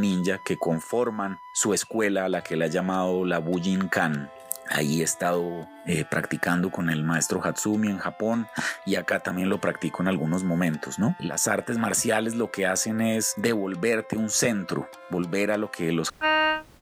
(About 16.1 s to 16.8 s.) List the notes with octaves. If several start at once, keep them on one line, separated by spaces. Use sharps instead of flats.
D#4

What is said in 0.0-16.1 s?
ninja que conforman su escuela a la que le ha llamado la Bujinkan. Ahí he estado eh, practicando con el maestro Hatsumi en Japón y acá también lo practico en algunos momentos, ¿no? Las artes marciales lo que hacen es devolverte un centro, volver a lo que los